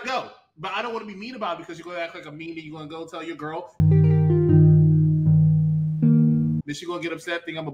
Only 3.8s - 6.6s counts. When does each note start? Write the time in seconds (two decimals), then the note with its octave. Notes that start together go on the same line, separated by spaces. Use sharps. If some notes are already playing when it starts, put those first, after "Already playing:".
Already playing: G2 D#3
3.91 G4
4.04 A#4
4.10 G4
4.30 F4
4.49 G2 D#3 D#4
5.26 G2 D#3
6.02 G2 D#3 A#3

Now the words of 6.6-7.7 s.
then she's gonna get upset, think I'm a